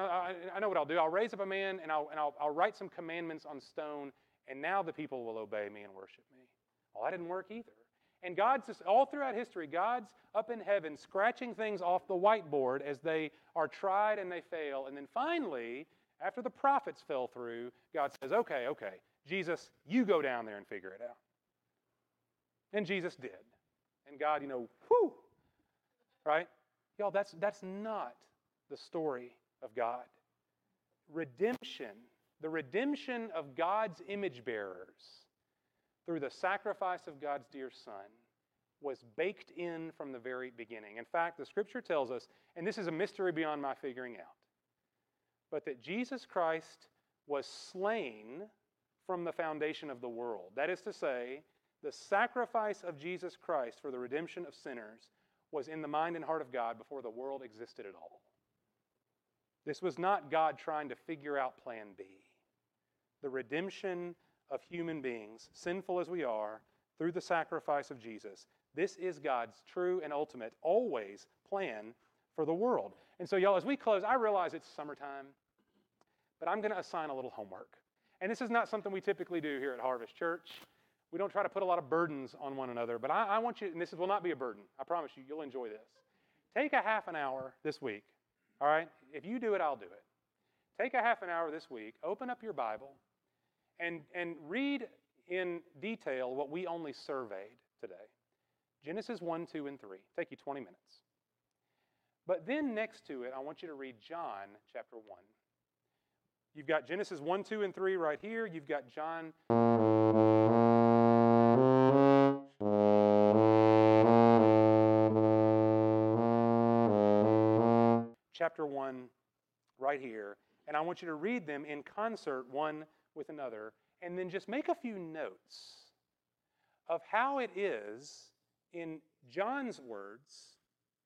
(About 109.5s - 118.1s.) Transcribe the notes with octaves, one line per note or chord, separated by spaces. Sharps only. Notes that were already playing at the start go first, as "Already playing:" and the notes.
Already playing: A#2
A2
A2
A#2
C3
C#3
G#2
A2
A#2
A2
A2
A#2
G#2
A2
A#2